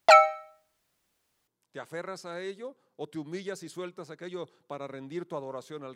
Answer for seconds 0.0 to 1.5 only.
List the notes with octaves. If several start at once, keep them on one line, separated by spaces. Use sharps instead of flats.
D#5 G5 E6 C#7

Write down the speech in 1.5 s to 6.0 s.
¿Te aferras a ello o te humillas y sueltas aquello para rendir tu adoración al